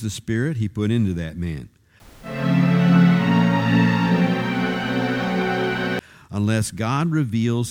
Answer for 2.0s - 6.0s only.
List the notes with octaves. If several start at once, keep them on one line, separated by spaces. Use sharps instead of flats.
C#3 F3 A3 C4 E5
F#5
A#2 F3 A3 C#4 A#5
A5
B2 F#3 A3 C4 G5
F#5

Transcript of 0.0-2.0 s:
the spirit he put into that man.